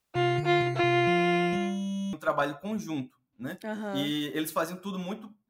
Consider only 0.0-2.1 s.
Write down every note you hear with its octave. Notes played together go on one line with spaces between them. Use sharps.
C3 F4
D3
F4
C3
F4
C3
F3
G3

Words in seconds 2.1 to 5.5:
um trabalho conjunto, né? Aham. E eles faziam tudo muito,